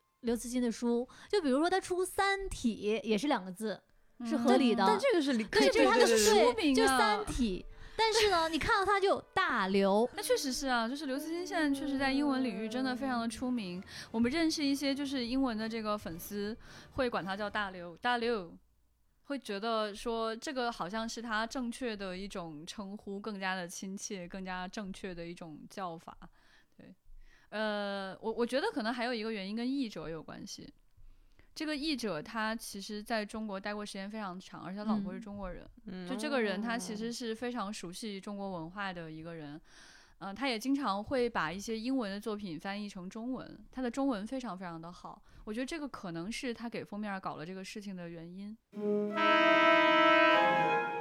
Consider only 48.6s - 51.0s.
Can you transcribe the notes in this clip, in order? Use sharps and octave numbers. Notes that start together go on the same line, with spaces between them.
G#3
D#4 E4 E5
C5 G#5
A#4